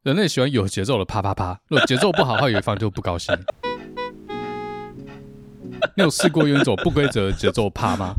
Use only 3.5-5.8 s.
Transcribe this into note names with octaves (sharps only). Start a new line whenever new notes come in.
D#3 G#3 B3 F#4 B4
B4
B2 F#3 A#3 D#4 F#4 G#4
C#3 G#3 C#4
B2 F#3 C#4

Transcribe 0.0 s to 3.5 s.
人类喜欢有节奏的啪啪啪，如果节奏不好的话，有一方就不高兴。